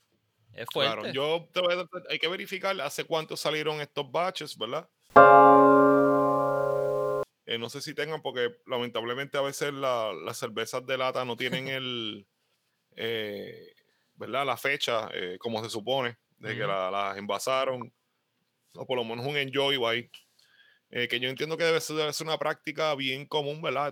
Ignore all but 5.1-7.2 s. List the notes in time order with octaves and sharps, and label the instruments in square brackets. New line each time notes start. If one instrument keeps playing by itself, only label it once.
[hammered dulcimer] C#3 C5 D5 F5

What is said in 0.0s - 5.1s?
Es fuerte. Claro, yo te voy a- hay que verificar hace cuánto salieron estos batches, ¿verdad?